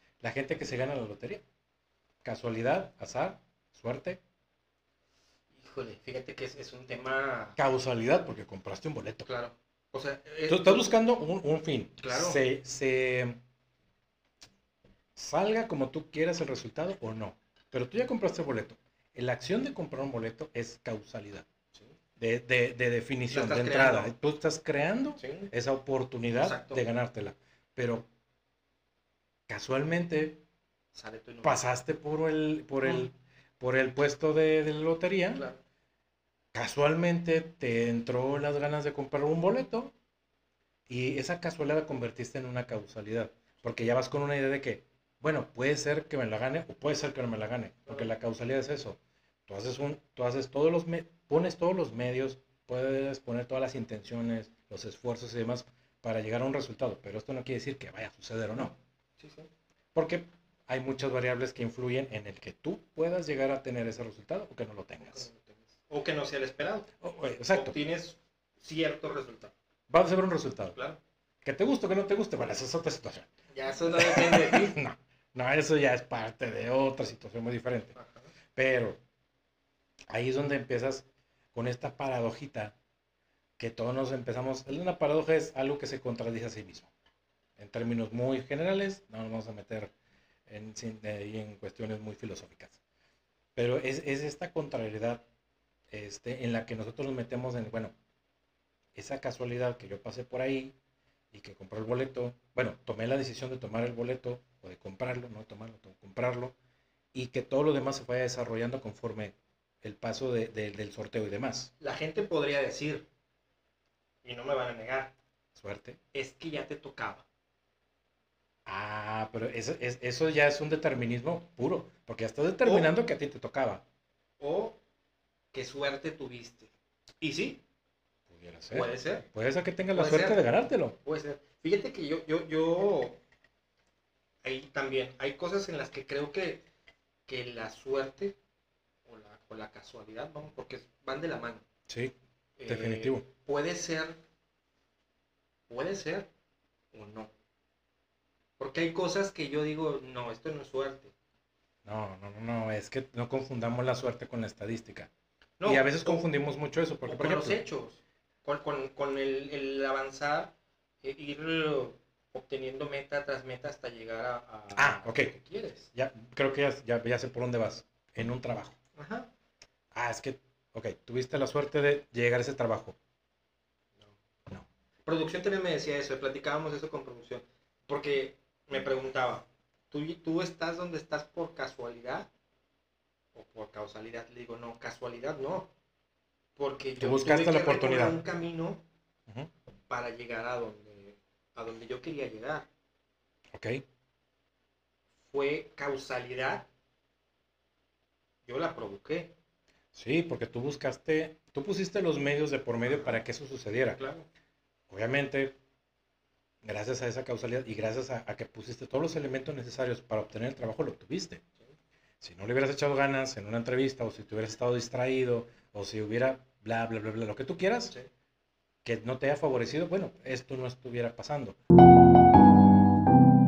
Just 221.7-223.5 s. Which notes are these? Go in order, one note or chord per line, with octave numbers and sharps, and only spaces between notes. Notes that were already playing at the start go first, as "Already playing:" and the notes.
Already playing: F2 C3 F3 A#3
F#5
F#5
F#5
G2 D#3 G3 B3 G#5
C3 E3 G3 B3 G5